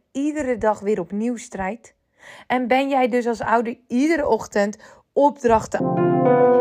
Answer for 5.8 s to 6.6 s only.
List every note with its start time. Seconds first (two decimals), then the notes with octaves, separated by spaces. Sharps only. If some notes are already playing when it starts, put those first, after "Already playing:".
Already playing: D2 C3 F3 C4
5.97 F4
6.25 B3
6.40 B3